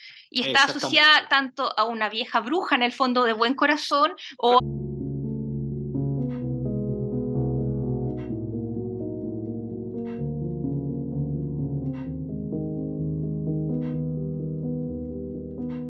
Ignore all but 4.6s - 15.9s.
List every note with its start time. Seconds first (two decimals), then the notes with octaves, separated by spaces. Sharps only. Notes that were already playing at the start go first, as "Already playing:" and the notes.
Already playing: C#2 A3
4.77 F#3
5.00 C#3
5.24 A3
5.47 C#2
5.70 F#3
5.95 C#3
6.18 B3
6.41 C2
6.65 G#3
6.88 B2
7.12 B3
7.35 C2
7.58 G#3
7.83 B2
8.05 D#4
8.30 A2
8.52 A#3
8.76 F#3
9.00 D#4
9.23 A2
9.46 A#3
9.70 F#3
9.94 A#3
10.18 D2
10.41 F3
10.64 C#3
10.88 A#3
11.11 D2
11.34 F3
11.59 C#3
11.81 C4
12.06 D#2
12.29 G#3
12.52 D#3
12.76 C4
12.99 D#2
13.23 G#3
13.47 D#3
13.69 B3
13.93 D#2
14.17 G3
14.40 D#3
14.63 B3
14.88 D#2
15.10 G3
15.34 D#3
15.58 B3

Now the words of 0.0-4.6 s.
Y está asociada tanto a una vieja bruja en el fondo de buen corazón o